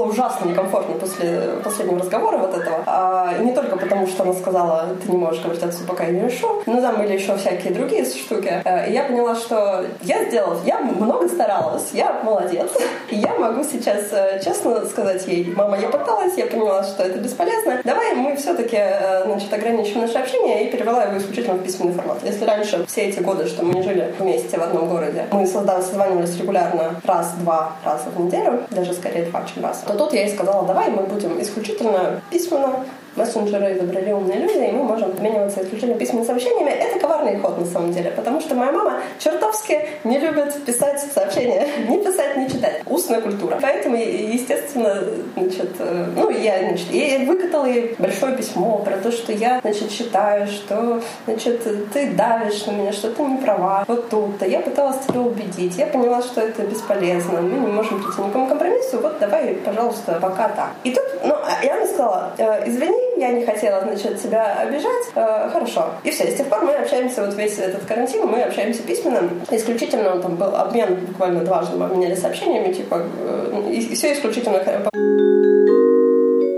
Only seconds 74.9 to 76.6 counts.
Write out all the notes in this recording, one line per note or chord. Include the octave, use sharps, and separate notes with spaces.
G#3 C#4 F#4 G#4
F#4
G#4
C4 D#4 F#4 A#4
F#4 C#5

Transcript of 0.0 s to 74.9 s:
ужасно некомфортно после последнего разговора вот этого. А, не только потому, что она сказала, ты не можешь говорить отцу, пока я не решу, но там были еще всякие другие штуки. Э, и я поняла, что я сделала, я много старалась, я молодец. И я могу сейчас э, честно сказать ей, мама, я пыталась, я поняла, что это бесполезно. Давай мы все-таки значит, ограничим наше общение и перевела его исключительно в письменный формат. Если раньше все эти годы, что мы не жили вместе в одном городе, мы созванивались регулярно раз-два раза в неделю, даже скорее два, чем раз, то тут я ей сказала, давай мы будем исключительно письменно мессенджеры изобрели умные люди, и мы можем обмениваться исключительно письменными сообщениями. Это коварный ход на самом деле, потому что моя мама чертовски не любит писать сообщения, не писать, не читать. Устная культура. Поэтому, естественно, значит, э, ну, я, значит, я выкатала ей большое письмо про то, что я, значит, считаю, что, значит, ты давишь на меня, что ты не права. Вот тут-то. Я пыталась тебя убедить. Я поняла, что это бесполезно. Мы не можем прийти ни к какому компромиссу. Вот давай, пожалуйста, пока так. И тут, ну, я мне сказала, «Э, извини, я не хотела, значит, тебя обижать. Э, хорошо. И все. И с тех пор мы общаемся вот весь этот карантин, мы общаемся письменно. Исключительно там был обмен, буквально дважды мы обменяли сообщениями, типа, э, и все исключительно по